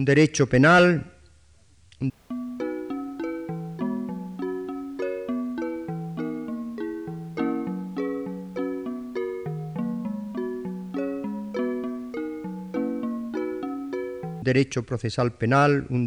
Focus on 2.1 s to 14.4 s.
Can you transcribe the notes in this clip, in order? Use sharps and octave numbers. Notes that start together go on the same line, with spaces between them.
B3
D#4 F#4 B4
C#4
E4 B4
E3
G#3 B3 F#4
F#3
C#4 F#4
C#4
F#4 A#4 C#5
B3
E4 B4
E3
B3 D#4 A#4
A#3
E4 G#4
E3
A#3 C#4 E4 A#4
F#3
C#4 G#4 B4
F#3
C#4 F#4 B4
B3
F#4 A#4
D#3
F#3 A#3
G#3
B3 F#4
F#3
C#4 G#4 C#5
G#3
B3 F#4 B4
B3
D#4 A#4
F#3
A#3 C#4 E4 B4
A#3
D#4 F#4 B4
C#4
F#4 B4
E3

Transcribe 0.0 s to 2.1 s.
derecho penal, un